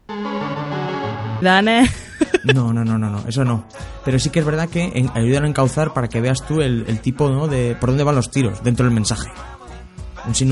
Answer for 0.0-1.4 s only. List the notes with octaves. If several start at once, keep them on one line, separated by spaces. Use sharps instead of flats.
G#3 A4
C#4 B4
D3 A4
D3 A4
F#3 G#4
C#4 G#4
A2
A2